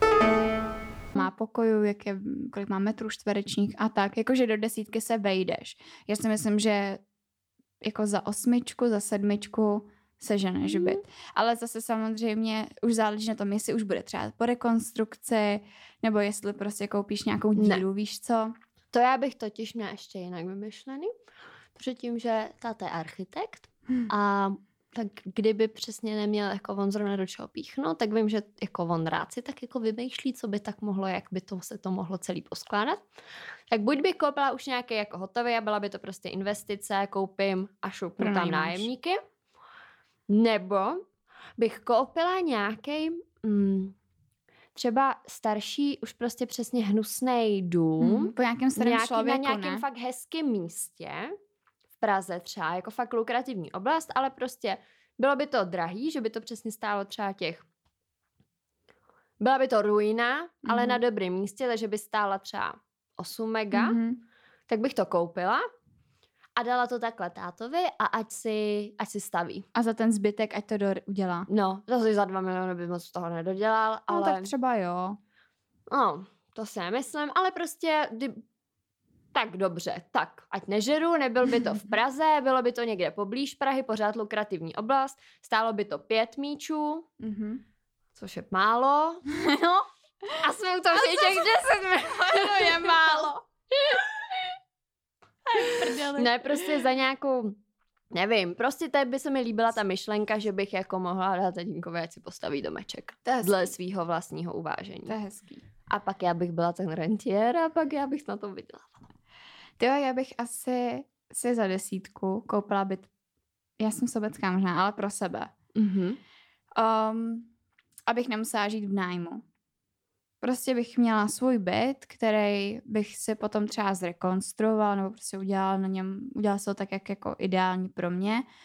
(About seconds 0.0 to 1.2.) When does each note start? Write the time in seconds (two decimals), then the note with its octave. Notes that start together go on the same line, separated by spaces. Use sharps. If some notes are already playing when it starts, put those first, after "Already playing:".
0.02 A4
0.11 G#4
0.21 A3